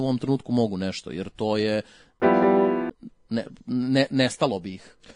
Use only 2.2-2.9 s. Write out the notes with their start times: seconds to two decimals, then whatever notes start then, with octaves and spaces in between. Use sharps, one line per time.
2.22 F3 G3 B3 E4 G4
2.42 G3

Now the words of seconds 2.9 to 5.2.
ne, ne, nestalo bi ih.